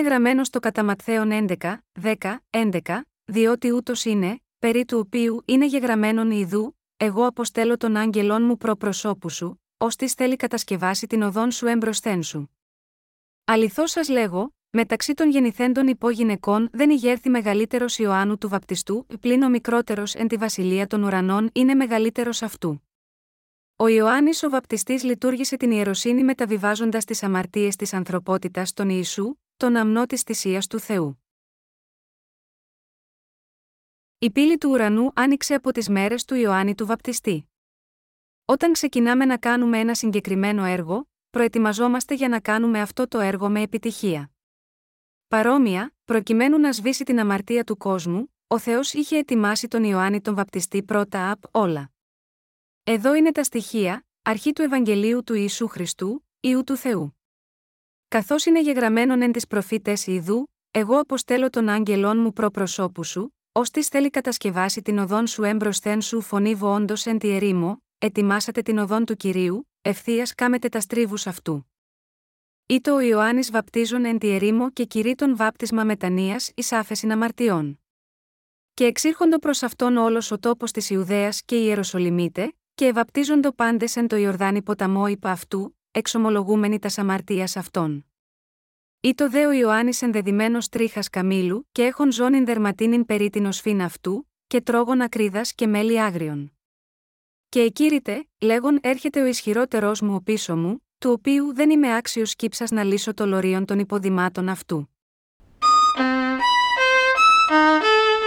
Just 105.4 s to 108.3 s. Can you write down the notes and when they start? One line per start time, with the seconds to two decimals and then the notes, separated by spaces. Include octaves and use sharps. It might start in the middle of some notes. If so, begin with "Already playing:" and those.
105.62 D#6
105.97 C4
106.41 B5
106.79 C5
107.17 E6
107.51 D#4
107.83 A4